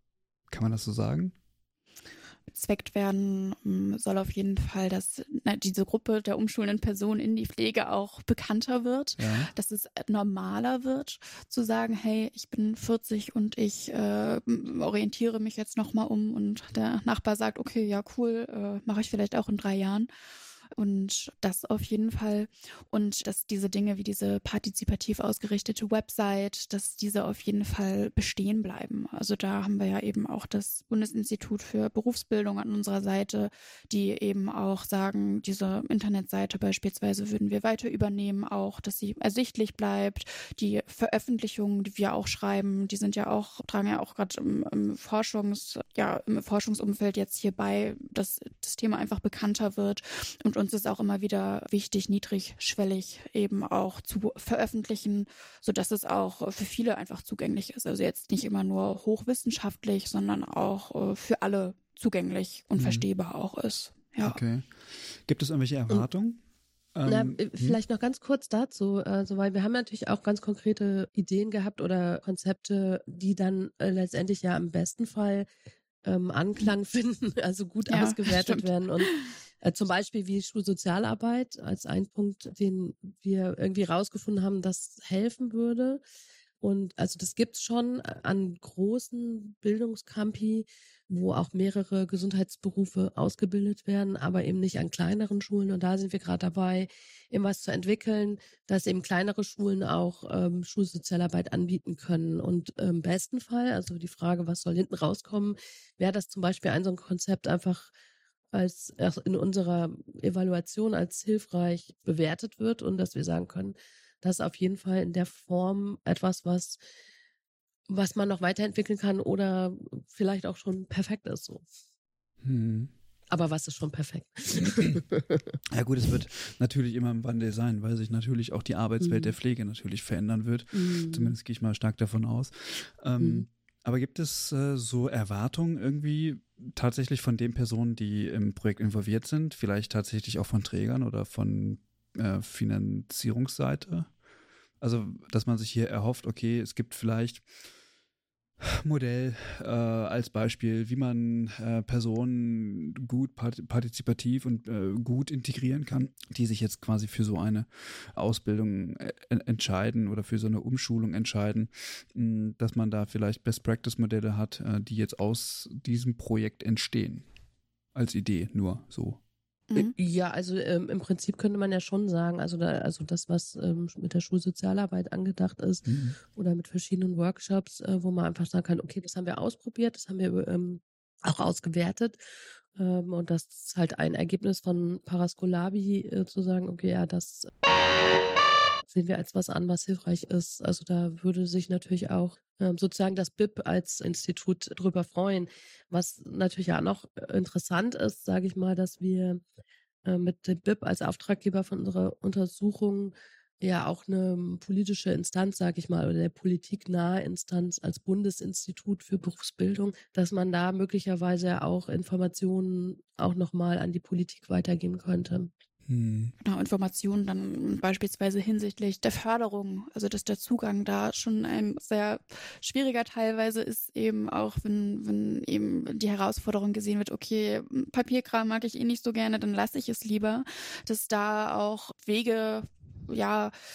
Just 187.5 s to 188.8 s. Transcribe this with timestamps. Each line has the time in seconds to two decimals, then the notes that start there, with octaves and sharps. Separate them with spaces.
187.64 A#4 C#5
188.36 C#5 D5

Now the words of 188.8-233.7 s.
sehen wir als was an, was hilfreich ist. Also da würde sich natürlich auch ähm, sozusagen das BIP als Institut drüber freuen. Was natürlich auch noch interessant ist, sage ich mal, dass wir äh, mit dem BIP als Auftraggeber von unserer Untersuchung ja auch eine politische Instanz, sage ich mal, oder der politiknahe Instanz als Bundesinstitut für Berufsbildung, dass man da möglicherweise auch Informationen auch nochmal an die Politik weitergeben könnte. Hm. Genau, Informationen dann beispielsweise hinsichtlich der Förderung, also dass der Zugang da schon ein sehr schwieriger teilweise ist, eben auch wenn, wenn eben die Herausforderung gesehen wird, okay, Papierkram mag ich eh nicht so gerne, dann lasse ich es lieber, dass da auch Wege ja